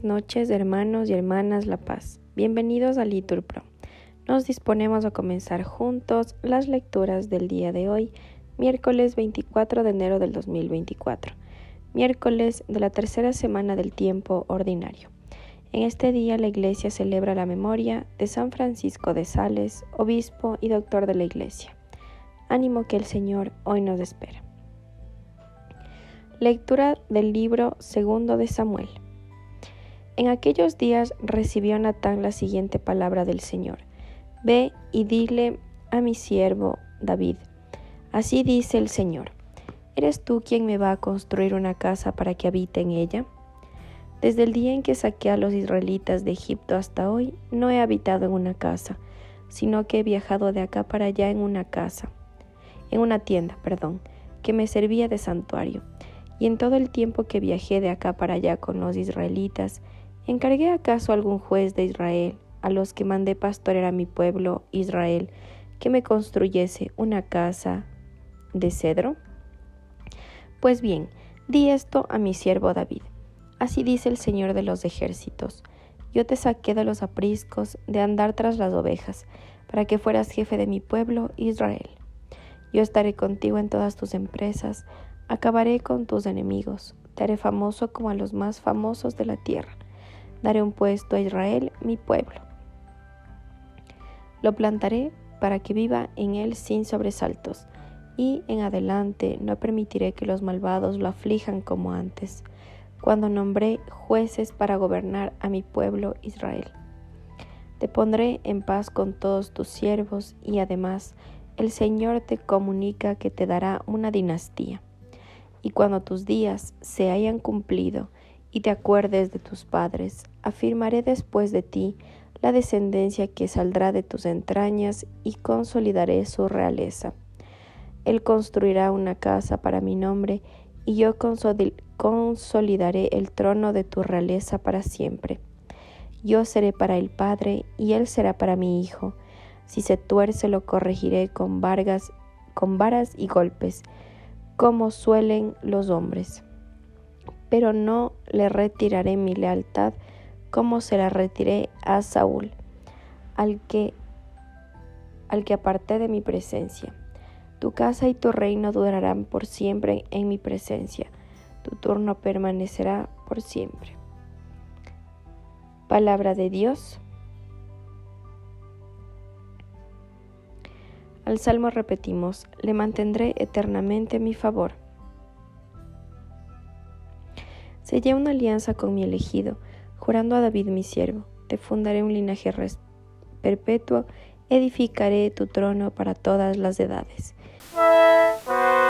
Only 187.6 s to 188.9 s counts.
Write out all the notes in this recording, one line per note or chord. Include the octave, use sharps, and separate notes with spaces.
E4 A4 E5
B3 F#4 C5